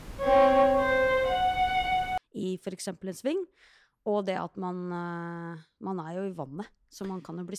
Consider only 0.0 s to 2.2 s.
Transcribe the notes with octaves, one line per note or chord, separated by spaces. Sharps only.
C4 C#5
C5
F#5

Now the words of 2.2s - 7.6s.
i f.eks. en sving. Og det at man, eh, man er jo i vannet, så man kan jo bli